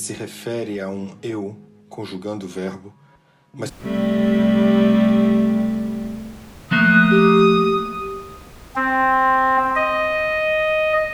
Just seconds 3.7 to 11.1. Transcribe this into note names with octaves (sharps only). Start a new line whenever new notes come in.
C3 G3 A3
F3 A3 A#3 D#6 F#6
G4
C4
D#5